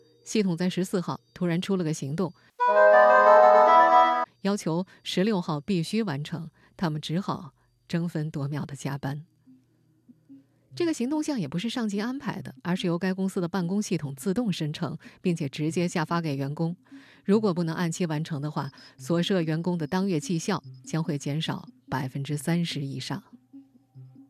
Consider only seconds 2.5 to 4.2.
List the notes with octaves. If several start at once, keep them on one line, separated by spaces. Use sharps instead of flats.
B4
G#3
C5
B3 D5
C5
G#3
A4
B3 A4
A4
E4 E5
D5
B3 E5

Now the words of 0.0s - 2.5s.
系统在十四号突然出了个行动，